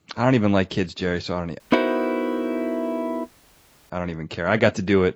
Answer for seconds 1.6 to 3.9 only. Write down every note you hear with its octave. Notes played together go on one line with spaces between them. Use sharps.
B3 D#4 E4 F#4 A#4 C5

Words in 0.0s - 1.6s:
I don't even like kids, Jerry, so I don't.